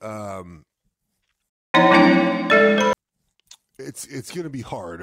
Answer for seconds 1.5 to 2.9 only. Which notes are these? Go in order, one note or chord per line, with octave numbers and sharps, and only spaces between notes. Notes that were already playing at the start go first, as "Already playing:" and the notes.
F3 B3 D#4 E4 C#5 D#5
F#3 A3 C4 D4 E4 G5
G#3 A4 D5
C5 B5